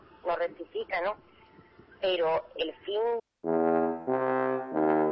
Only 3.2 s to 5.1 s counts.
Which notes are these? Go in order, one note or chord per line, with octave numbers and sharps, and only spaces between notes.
E2
C3
D#2